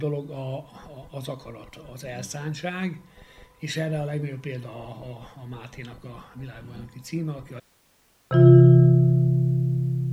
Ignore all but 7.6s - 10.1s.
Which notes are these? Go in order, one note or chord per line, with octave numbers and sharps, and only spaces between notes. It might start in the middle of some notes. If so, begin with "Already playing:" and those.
C3 E3 F4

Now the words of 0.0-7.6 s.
dolog a, a, az akarat, az elszántság, és erre a legnagyobb példa a, a, a Máténak a világbajnoki címe, aki a